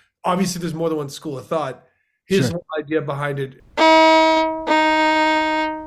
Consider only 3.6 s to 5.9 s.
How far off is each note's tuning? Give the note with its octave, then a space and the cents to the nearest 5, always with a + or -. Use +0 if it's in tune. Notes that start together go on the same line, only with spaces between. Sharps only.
D#4 +45
D#4 +5